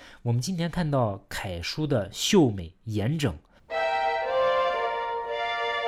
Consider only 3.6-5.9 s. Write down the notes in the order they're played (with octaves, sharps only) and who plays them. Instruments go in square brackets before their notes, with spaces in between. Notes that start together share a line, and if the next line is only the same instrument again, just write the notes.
[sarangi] A#4 [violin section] E5 G5
[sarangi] C5 [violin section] D5 F5
[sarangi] A#4
[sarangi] A#4 [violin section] D5 F5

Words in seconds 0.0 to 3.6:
我们今天看到楷书的秀美严整。